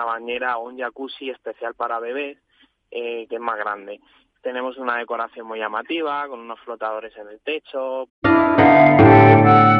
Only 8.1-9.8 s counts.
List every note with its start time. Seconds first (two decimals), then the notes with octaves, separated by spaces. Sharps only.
8.24 D4 E4 D#5 F5
8.58 D3 B3 D#4 E5 F5
8.99 A2 D3 G4 A4 G5
9.43 F#5 E6